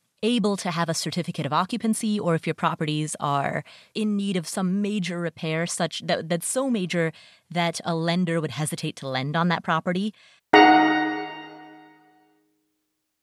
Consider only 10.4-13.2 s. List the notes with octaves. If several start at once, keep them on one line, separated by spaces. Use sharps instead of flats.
D#4 G#4 F#5 A#5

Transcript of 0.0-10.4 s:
able to have a certificate of occupancy or if your properties are in need of some major repair such that that's so major that a lender would hesitate to lend on that property